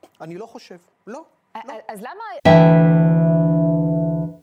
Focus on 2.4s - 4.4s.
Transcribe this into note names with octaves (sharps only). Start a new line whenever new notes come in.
D2 E3 D4 E5 G5